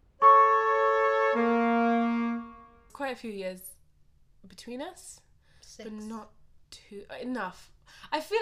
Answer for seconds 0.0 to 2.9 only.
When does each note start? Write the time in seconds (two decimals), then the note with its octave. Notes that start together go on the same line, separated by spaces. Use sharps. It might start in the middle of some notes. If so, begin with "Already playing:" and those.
0.22 A4 C#5 C#6
1.35 A#3